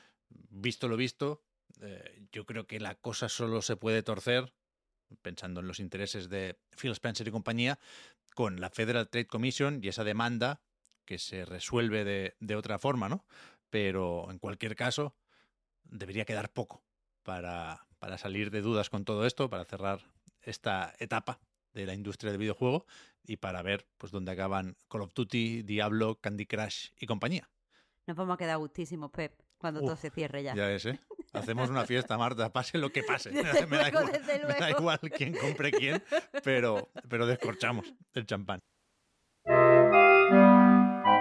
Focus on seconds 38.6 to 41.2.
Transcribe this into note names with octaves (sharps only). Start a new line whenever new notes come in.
C#2 C3 F4 G#4 D#5 E5
G4 F5 D#6
G3 B3
G#2 G#3 G5 B5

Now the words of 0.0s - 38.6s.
visto lo visto, eh, yo creo que la cosa solo se puede torcer, pensando en los intereses de Phil Spencer y compañía, con la Federal Trade Commission y esa demanda que se resuelve de, otra forma, ¿no? Pero en cualquier caso, debería quedar poco para, para salir de dudas con todo esto, para cerrar esta etapa de la industria del videojuego y para ver pues dónde acaban Call of Duty, Diablo, Candy Crush y compañía. Nos vamos a quedar gustísimos, Pep cuando todo se cierre ya. Ya es, ¿eh? Hacemos una fiesta, Marta, pase lo que pase. me, da igual, me, da igual, quién compre quién, pero, pero descorchamos el champán.